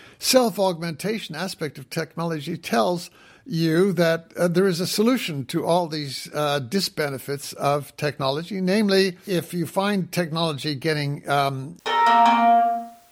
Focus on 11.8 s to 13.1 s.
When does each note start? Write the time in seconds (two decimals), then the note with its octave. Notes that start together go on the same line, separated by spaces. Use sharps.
11.86 A4 A#4
12.06 A#3
12.26 A#3